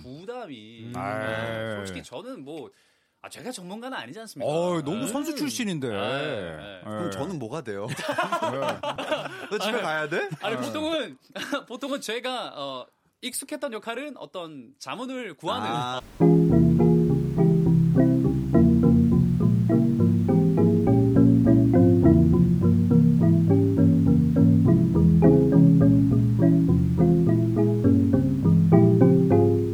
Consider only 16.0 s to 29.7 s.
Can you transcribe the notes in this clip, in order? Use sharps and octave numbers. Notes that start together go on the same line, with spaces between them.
E3 G#3 C#4 F4 G#4
E2 C3 E3 A#3 E4
E3 A#3 F4 G#4
C#2 C#3 G3
C#3 E3 G#3 E4 G4
C2 C3 E3
C3 G3 C4 E4
C#2 C#3 G3
E2 C#3 F3 A#3 E4
F2 C#3 F3 A#3
C#2 C3 F3
A#2 F3 G#3
C#3 G3 A#3 E4
G#2 F3 A#3
E3 G#3 C4 G4
G#2 F3 A#3 E4 G#4
C2 A#2 G#3 C#4 G4
C2 A#2 F3 A#3 C#4
C2 A#2 G#3 C#4 E4
G#2 F3 C4 F4
E2 C#3 E3 A#3 E4
C#2 C3 F3
G2 F3 A#3
C3 E3 A#3
G#2 E3 G#3 E4
G#2 G3 C#4 G4
G2 E3 A#3 C#4
F2 C#3 E3 A#3
G#2 E3 A#3 C#4
C2 C3 F3 G#3 E4
E2 E3 G#3
C#3 G3 C4 E4 G#4
C3 E3 G#3 C#4
C2 A#2 G#3 C#4
C2 A#2 G#3
E3 G3 C#4 E4
E2 C3 F3
E3 G#3 C4 F4
A#2 G#3 E4
A#2 G#3 E4 G#4
G2 G3 A#3 C#4
C#2 C#3 G3 C4
G2 E3 G#3
A#2 F3 G#3 E4 G4
C#3 F3 C4 G4
G#2 G3 C4 F4 G#4